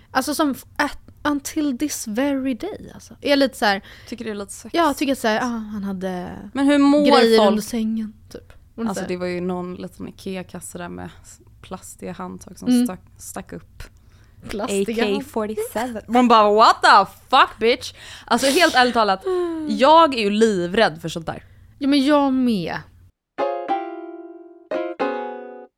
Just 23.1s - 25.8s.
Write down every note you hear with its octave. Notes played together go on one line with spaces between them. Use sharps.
F4 G#4 C5 C#5 F5
E4 F4 G4
E4 F4 C5 D#5
B3 C#4 F#4 G#4 C5